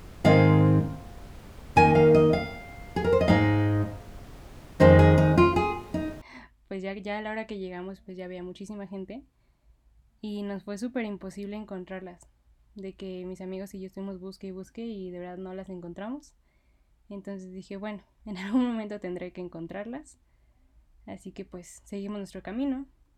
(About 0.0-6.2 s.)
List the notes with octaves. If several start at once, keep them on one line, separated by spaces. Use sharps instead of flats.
G#2 D#3 G#3 C4 D#4 F5
D#3 A#3 D#4 G#5
F5
D#5
F5
G#4
A#4
C5
D#5
G#2 G#3 D#4 F5
F2 D#3 G#3 D#4 C5
G#4
D#4
F4
G#4
D#4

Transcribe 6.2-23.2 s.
pues ya, ya a la hora que llegamos pues ya había muchísima gente y nos fue súper imposible encontrarlas. De que mis amigos y yo estuvimos busque y busque y de verdad no las encontramos. Entonces dije, bueno, en algún momento tendré que encontrarlas. Así que pues seguimos nuestro camino.